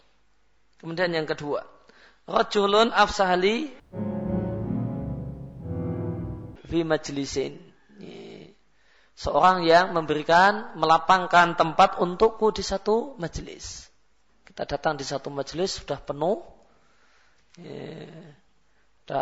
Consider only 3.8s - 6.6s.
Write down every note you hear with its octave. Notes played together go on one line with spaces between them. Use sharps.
G#2 C#3 F3 F#3 G#3 A3
A1 D#2 G#2 F3 F#3 G#3
A#2 C#3 E3 F3 G#3 B3
C2
F2 G#2 B2 D#3 E3
C2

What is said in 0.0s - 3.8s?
Kemudian yang kedua, rajulun afsahli